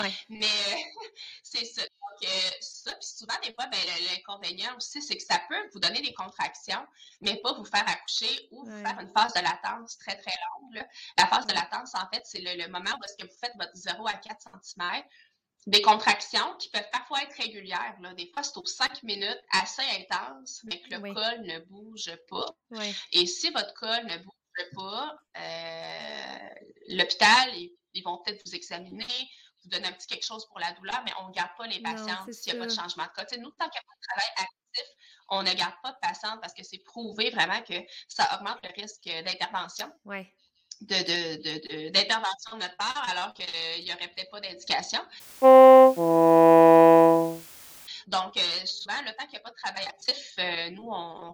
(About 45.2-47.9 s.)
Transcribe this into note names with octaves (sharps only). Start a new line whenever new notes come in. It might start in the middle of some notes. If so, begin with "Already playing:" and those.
C4
E3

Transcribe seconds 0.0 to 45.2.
Ouais. Mais c'est ça. Donc, euh, ça, puis souvent, des fois, ben, l'inconvénient aussi, c'est que ça peut vous donner des contractions, mais pas vous faire accoucher ou vous faire une phase de latence très, très longue. La phase de latence, en fait, c'est le, moment où est-ce que vous faites votre 0 à 4 cm des contractions qui peuvent parfois être régulières. Là. Des fois, c'est aux cinq minutes assez intense, mais que le col ne bouge pas. Et si votre col ne bouge pas, euh, l'hôpital, ils, vont peut-être vous examiner, vous donner un petit quelque chose pour la douleur, mais on ne garde pas les patients s'il n'y a pas de changement de cas. nous, tant qu'il n'y a pas de travail actif, on ne garde pas de patients parce que c'est prouvé vraiment que ça augmente le risque d'intervention. Oui d'intervention de, de, de, notre part, alors qu'il n'y aurait peut-être pas d'indication.